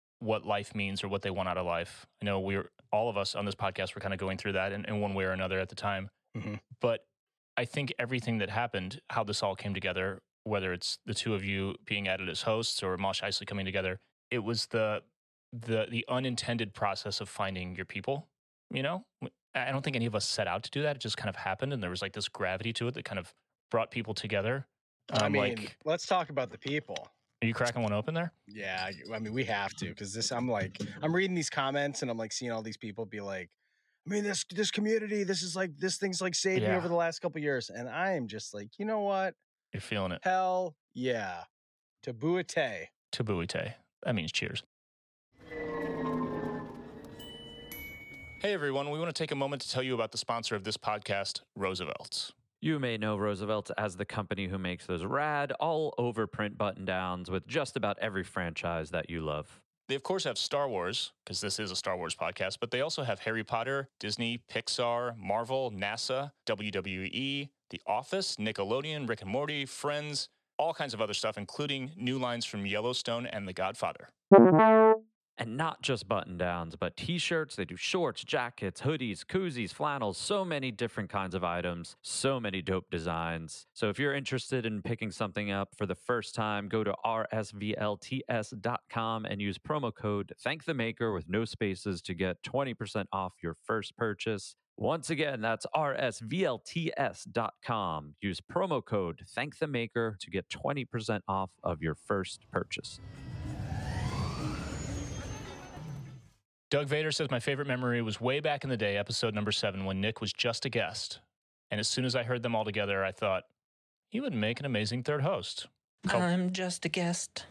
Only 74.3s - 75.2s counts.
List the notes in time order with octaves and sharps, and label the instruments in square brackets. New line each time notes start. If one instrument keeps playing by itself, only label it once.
[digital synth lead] G3
A#2
F#3
D#3
A3